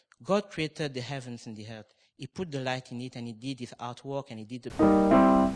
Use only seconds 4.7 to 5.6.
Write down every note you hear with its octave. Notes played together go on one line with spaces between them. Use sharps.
G3 A#3 D#4
G3 C4 E4